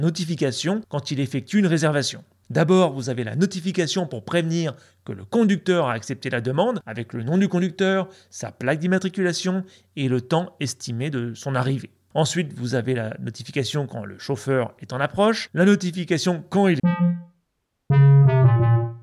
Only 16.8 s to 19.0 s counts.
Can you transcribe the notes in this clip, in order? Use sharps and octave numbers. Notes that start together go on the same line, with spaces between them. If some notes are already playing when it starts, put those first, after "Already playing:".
F3
C#3
C3
A#2
A#2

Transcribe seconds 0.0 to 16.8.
notifications quand il effectue une réservation. D'abord, vous avez la notification pour prévenir que le conducteur a accepté la demande avec le nom du conducteur, sa plaque d'immatriculation et le temps estimé de son arrivée. Ensuite, vous avez la notification quand le chauffeur est en approche, la notification quand il